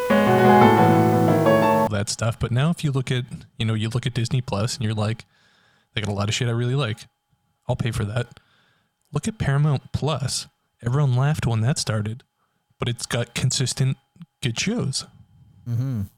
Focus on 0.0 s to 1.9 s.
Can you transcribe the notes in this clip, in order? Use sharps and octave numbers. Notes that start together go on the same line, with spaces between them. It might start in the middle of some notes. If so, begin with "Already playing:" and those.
Already playing: B4
G#3 B3 C#5
B2 F#4
F#4
G#3 B3 G#4
A2 A4
E3 B3 F#4
A2
E3 B3
D#3 E4
A3 C#5
D#3 A5